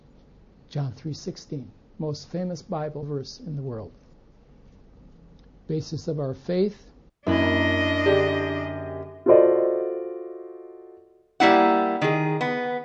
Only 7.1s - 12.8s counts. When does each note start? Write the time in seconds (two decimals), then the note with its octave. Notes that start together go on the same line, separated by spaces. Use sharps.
7.27 F#2 E3 A#3 D4 D#5 B5
8.06 D3 G4 G#4
9.26 F4 F#4 A4 C5 D5 D#5
11.40 G3 A#3 E4 F#5
12.01 D#3 G#4
12.41 B3